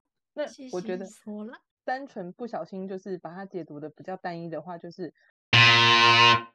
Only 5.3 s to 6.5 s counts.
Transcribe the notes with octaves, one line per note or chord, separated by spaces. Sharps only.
A#2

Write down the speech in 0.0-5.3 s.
那我觉得说了。单纯不小心就是把它解读的比较单一的话，就是